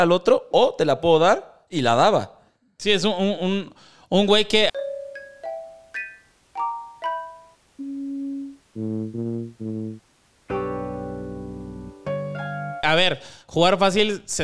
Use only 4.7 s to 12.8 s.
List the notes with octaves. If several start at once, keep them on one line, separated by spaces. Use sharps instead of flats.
C#5 D5
G#6
E5 G5
G6 A6 B6 D#7
G5 A#5 D6
E5 B5 G6
C#4
A2
A#2
A2
B1 G2 D4 G4 A4 B4 C#5 E6
D3 G3 C#5
F5 G#5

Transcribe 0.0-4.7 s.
al otro o te la puedo dar y la daba. Sí, es un, un, un- un güey que,